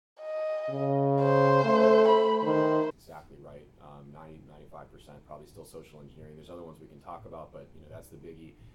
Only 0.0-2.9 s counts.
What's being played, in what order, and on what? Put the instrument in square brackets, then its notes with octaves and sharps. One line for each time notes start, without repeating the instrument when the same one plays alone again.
[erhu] D#5
[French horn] C#3
[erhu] C5
[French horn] A3
[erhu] B5
[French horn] D#3 [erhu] C5